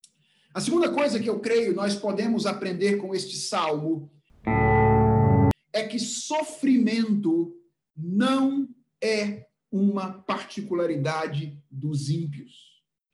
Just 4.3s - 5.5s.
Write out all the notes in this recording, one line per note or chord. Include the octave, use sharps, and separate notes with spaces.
C#2 A2 C#3 F#3 A3 C#4
F#2 C#3 G3 C#4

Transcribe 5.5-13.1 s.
é que sofrimento não é uma particularidade dos ímpios.